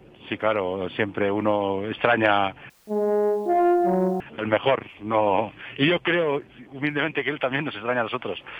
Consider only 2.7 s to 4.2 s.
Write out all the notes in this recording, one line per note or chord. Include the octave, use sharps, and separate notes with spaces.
G#3
F4
F#3